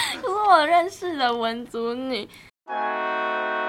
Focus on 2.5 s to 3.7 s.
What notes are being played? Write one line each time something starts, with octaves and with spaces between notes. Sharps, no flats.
A3 C4 D#4 F#4 G#5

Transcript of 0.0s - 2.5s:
可是我认识的文组女